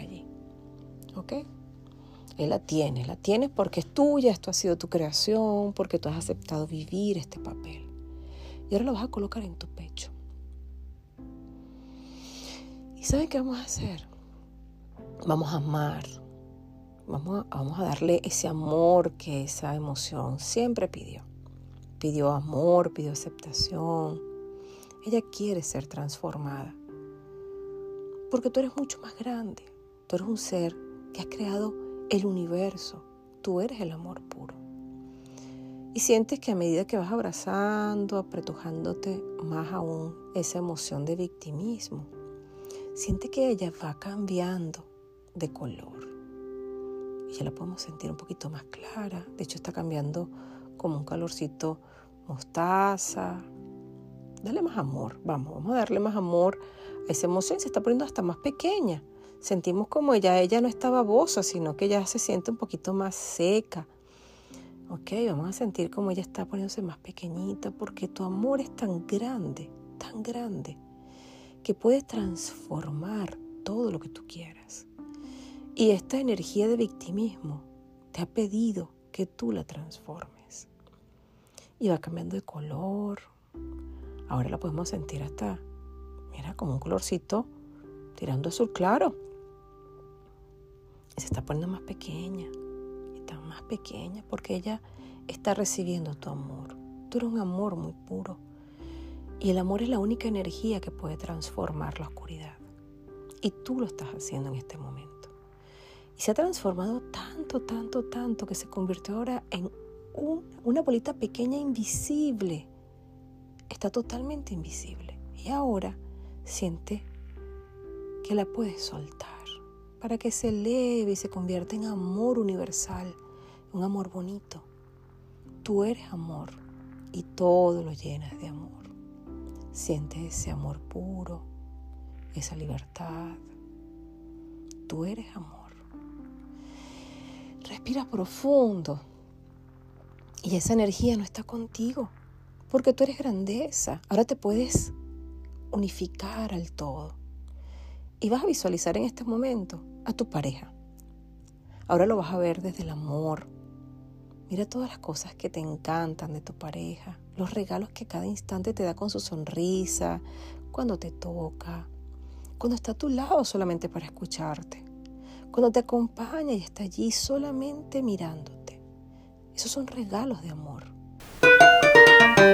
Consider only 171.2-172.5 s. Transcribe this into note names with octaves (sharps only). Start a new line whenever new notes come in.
B4
F5
D5
A#4
A#4
A#3
G3